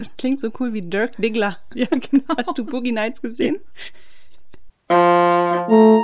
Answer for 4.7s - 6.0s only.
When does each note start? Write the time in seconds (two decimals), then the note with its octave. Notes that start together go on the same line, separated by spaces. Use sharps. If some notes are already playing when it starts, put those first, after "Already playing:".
4.89 F3
5.70 A3 A#5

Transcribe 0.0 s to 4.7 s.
Das klingt so cool wie Dirk Diggler. Ja, genau. Hast du Boogie Nights gesehen? Aber